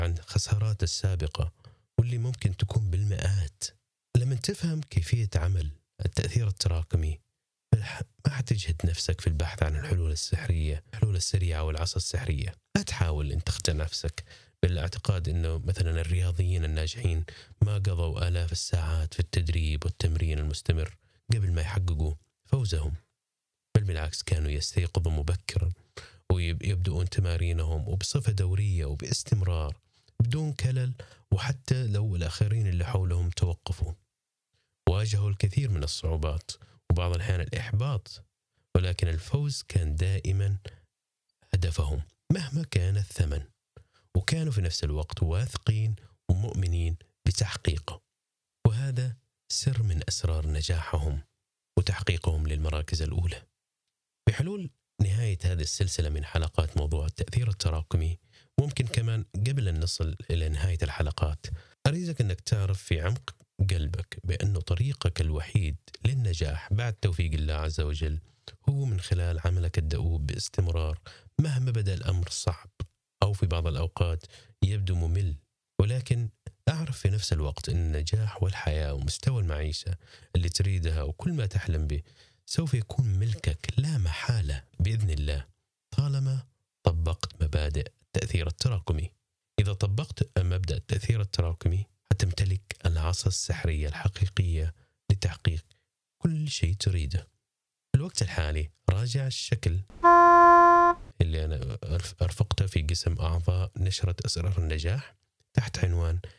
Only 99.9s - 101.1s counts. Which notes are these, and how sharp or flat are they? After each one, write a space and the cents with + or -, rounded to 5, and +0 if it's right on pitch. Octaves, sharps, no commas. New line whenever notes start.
F4 -20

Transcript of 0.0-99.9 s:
عن خسارات السابقة واللي ممكن تكون بالمئات. لما تفهم كيفية عمل التأثير التراكمي ما حتجهد نفسك في البحث عن الحلول السحرية الحلول السريعة والعصا السحرية. لا تحاول أن تخدع نفسك بالاعتقاد أنه مثلا الرياضيين الناجحين ما قضوا آلاف الساعات في التدريب والتمرين المستمر قبل ما يحققوا فوزهم. بل بالعكس كانوا يستيقظوا مبكرا ويبدؤون تمارينهم وبصفة دورية وباستمرار بدون كلل وحتى لو الآخرين اللي حولهم توقفوا. واجهوا الكثير من الصعوبات وبعض الأحيان الإحباط ولكن الفوز كان دائما هدفهم مهما كان الثمن. وكانوا في نفس الوقت واثقين ومؤمنين بتحقيقه وهذا سر من أسرار نجاحهم وتحقيقهم للمراكز الأولى. بحلول نهاية هذه السلسلة من حلقات موضوع التأثير التراكمي ممكن كمان قبل أن نصل إلى نهاية الحلقات أريدك أنك تعرف في عمق قلبك بأن طريقك الوحيد للنجاح بعد توفيق الله عز وجل هو من خلال عملك الدؤوب باستمرار مهما بدأ الأمر صعب أو في بعض الأوقات يبدو ممل. ولكن أعرف في نفس الوقت أن النجاح والحياة ومستوى المعيشة اللي تريدها وكل ما تحلم به سوف يكون ملكك لا محالة بإذن الله. طالما طبقت مبادئ التأثير التراكمي. إذا طبقت مبدأ التأثير التراكمي حتمتلك العصا السحرية الحقيقية لتحقيق كل شيء تريده. في الوقت الحالي راجع الشكل